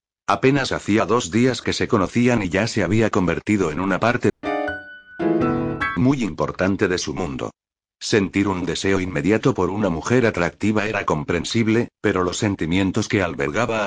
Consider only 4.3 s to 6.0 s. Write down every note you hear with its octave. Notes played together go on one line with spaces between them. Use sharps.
D4 D#4 G#4 D5 F5 F#5
F#6
E3 F3 G#3 A3 E4 F4
D1 G1 A2 B3 E6
C#6 E6 G6 G#6 B6 C#7